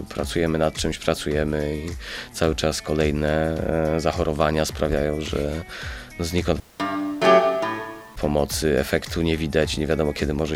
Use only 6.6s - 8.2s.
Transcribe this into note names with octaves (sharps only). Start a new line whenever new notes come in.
G2
F#3 A3 C#4 G4
A2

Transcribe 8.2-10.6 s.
pomocy, efektu nie widać, nie wiadomo kiedy może